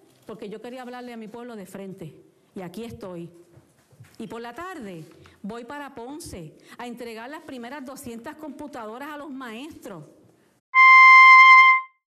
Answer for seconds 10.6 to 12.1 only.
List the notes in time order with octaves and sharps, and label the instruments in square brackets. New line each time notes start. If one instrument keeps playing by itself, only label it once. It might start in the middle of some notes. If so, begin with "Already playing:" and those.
[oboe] C6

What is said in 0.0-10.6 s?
porque yo quería hablarle a mi pueblo de frente y aquí estoy. Y por la tarde voy para Ponce a entregar las primeras 200 computadoras a los maestros